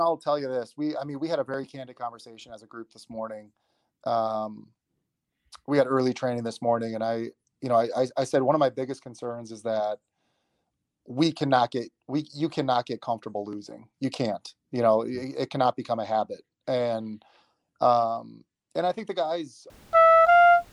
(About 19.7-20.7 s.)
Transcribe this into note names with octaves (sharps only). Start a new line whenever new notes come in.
E5
F5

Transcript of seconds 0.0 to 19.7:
I'll tell you this: we I mean we had a very candid conversation as a group this morning. Um, we had early training this morning, and I you know I I said one of my biggest concerns is that we cannot get we you cannot get comfortable losing. You can't. You know, it, it cannot become a habit. And um, and I think the guys,